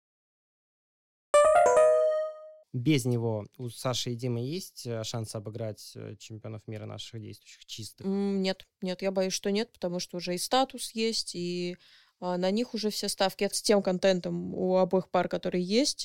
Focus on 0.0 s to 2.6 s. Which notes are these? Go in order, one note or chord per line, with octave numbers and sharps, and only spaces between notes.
D5
D#5
F5
B4
D#5